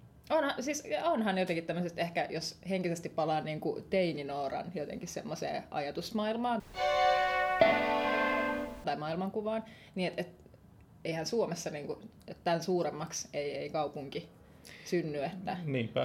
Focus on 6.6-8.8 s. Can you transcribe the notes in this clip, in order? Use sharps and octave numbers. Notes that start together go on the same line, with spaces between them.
F#4 C5 D5 F#5
A3 B3 D4 E5
C5